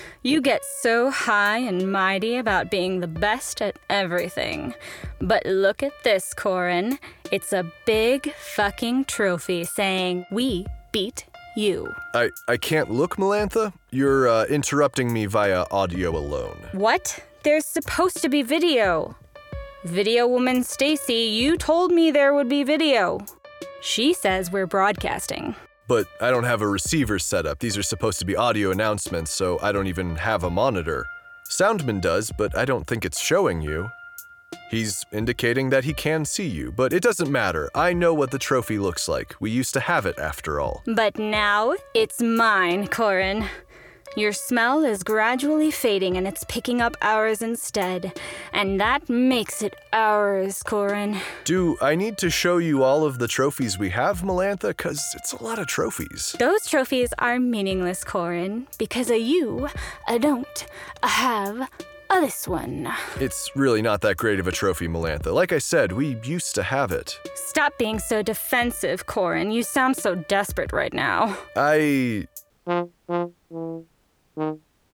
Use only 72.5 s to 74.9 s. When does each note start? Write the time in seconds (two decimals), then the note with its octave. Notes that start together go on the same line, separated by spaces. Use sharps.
72.67 F3
73.09 F3
73.52 E3
74.37 D#3